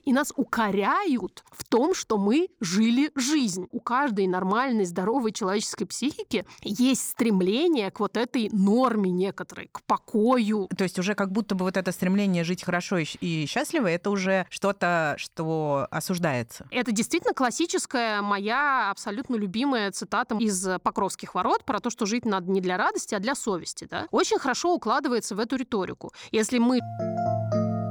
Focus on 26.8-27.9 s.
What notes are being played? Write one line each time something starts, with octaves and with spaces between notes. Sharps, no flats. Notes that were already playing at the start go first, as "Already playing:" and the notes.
Already playing: A2 F5
F3 A3 E5
F5
A2 E5
F3 A3 D#5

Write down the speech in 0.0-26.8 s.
и нас укоряют укоряют в том, что мы жили жизнь. У каждой нормальной, здоровой человеческой психики есть стремление к вот этой норме некоторой, к покою. То есть уже как будто бы вот это стремление жить хорошо и счастливо, это уже что-то, что осуждается. Это действительно классическая моя абсолютно любимая цитата из Покровских ворот про то, что жить надо не для радости, а для совести. Да? Очень хорошо укладывается в эту риторику. Если мы